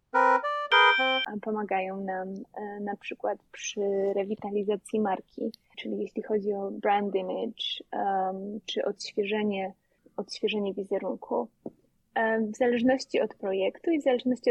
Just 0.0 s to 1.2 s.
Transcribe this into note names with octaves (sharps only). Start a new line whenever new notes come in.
C4 A#4 B4
D5
G#4 A#4 B4 G6 D7 G7
C4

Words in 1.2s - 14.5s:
pomagają nam e, na przykład przy rewitalizacji marki, czyli jeśli chodzi o brand image czy odświeżenie, odświeżenie wizerunku. E, w zależności od projektu i w zależności